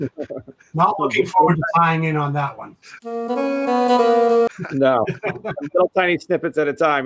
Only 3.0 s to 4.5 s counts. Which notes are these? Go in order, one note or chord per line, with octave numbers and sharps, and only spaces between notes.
A#3
B3
C#4
B3
B3
A#3
A#3